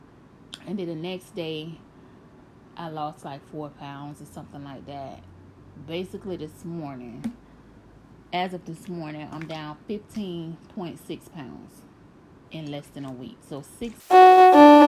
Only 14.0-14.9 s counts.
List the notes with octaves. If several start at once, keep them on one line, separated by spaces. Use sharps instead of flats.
F#4
D4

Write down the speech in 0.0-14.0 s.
and then the next day, I lost like four pounds or something like that. Basically, this morning, as of this morning, I'm down 15.6 pounds in less than a week. So, six